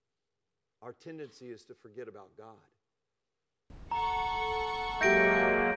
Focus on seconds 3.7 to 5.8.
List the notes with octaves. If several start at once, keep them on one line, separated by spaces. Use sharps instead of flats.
A4 F#5 A#5 C#6
F#3 G#3 A#3 G4 E5 G6 A#6 D7